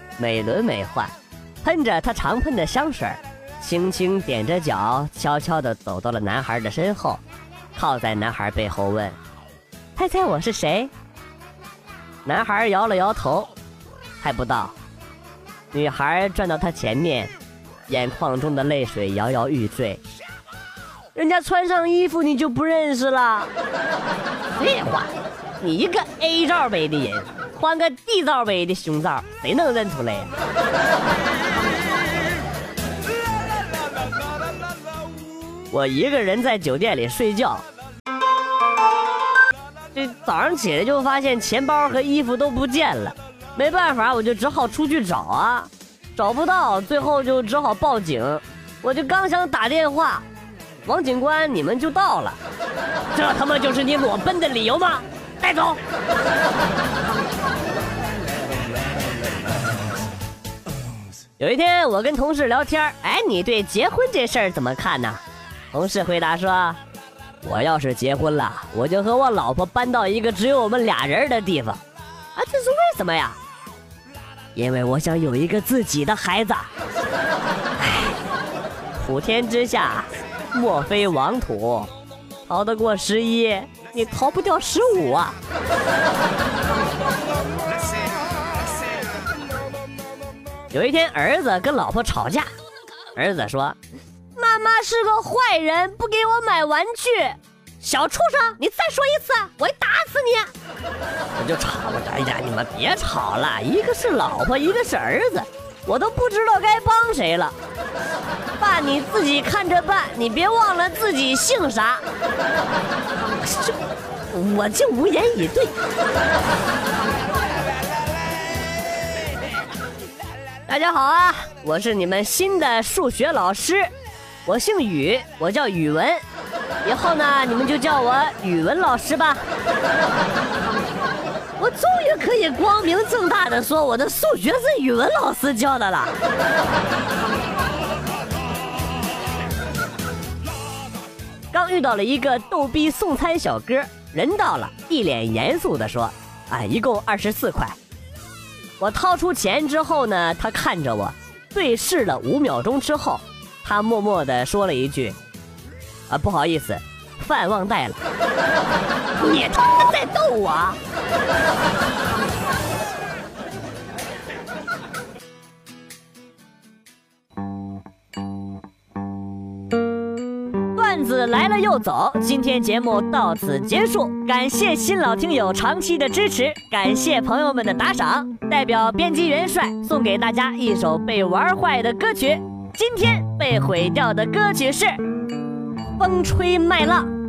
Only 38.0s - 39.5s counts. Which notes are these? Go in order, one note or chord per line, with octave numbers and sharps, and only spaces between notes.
C4
C5
C5
A#3
A4
A#4
B4
C5
G6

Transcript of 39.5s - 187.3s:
这早上起来就发现钱包和衣服都不见了，没办法，我就只好出去找啊，找不到，最后就只好报警。我就刚想打电话，王警官，你们就到了，这他妈就是你裸奔的理由吗？带走。有一天，我跟同事聊天，哎，你对结婚这事儿怎么看呢？同事回答说：“我要是结婚了，我就和我老婆搬到一个只有我们俩人的地方。”啊，这是为什么呀？因为我想有一个自己的孩子。唉，普天之下，莫非王土，逃得过十一，你逃不掉十五啊！有一天，儿子跟老婆吵架，儿子说：“妈妈是个坏人，不给我买玩具。”小畜生，你再说一次，我打死你！我就吵了，哎呀，你们别吵了，一个是老婆，一个是儿子，我都不知道该帮谁了。爸，你自己看着办，你别忘了自己姓啥。我竟无言以对。大家好啊，我是你们新的数学老师，我姓宇，我叫宇文，以后呢你们就叫我语文老师吧。我终于可以光明正大的说我的数学是语文老师教的了。刚遇到了一个逗逼送餐小哥，人到了，一脸严肃的说：“啊，一共二十四块。”我掏出钱之后呢，他看着我，对视了五秒钟之后，他默默的说了一句：“啊，不好意思，饭忘带了。”你他妈在逗我？段子来了又走，今天节目到此结束，感谢新老听友长期的支持，感谢朋友们的打赏，代表编辑元帅送给大家一首被玩坏的歌曲。今天被毁掉的歌曲是《风吹麦浪》，